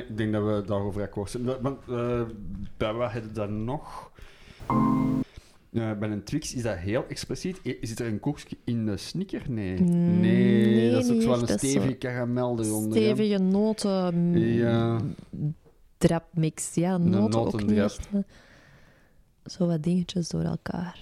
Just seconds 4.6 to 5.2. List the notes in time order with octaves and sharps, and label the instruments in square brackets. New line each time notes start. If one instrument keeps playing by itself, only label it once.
[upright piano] C3 D#3 A3 C4 C6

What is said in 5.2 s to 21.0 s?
Eh, bij een Twix is dat heel expliciet. I- Zit er een koekje in de sneaker? Nee. Mm, nee, nee, dat is ook wel een is stevige zo karamel eronder. Stevige noten... mm, Ja. Drapmix. Ja, noten ook niet echt. Zo wat dingetjes door elkaar.